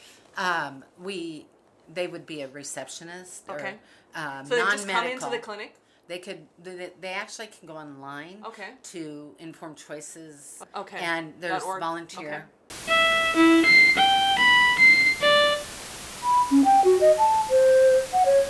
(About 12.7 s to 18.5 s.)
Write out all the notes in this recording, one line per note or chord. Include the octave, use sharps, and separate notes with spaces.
E5
E4
C7
G5
B5
C7
D5
B5
C#4
G5
F#4
D#5
A5
C5
F#5
C#5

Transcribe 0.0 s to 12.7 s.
Um, we they would be a receptionist Okay. or um, So they non-medical. just come into the clinic. They could. They, they actually can go online. Okay. To inform choices. Okay. And there's volunteer